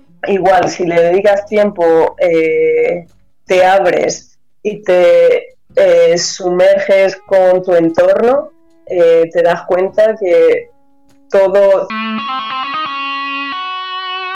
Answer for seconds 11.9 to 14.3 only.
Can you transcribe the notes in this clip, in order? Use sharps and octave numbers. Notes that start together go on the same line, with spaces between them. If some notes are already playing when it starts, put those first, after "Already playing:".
Already playing: A3
C#4
C4
A3
C4
C#4
D#4
C#4
F#4